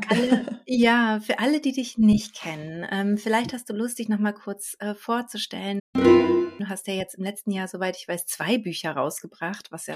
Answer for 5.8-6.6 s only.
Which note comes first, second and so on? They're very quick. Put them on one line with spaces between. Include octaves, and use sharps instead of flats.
C4 A#4 B4 F4 E4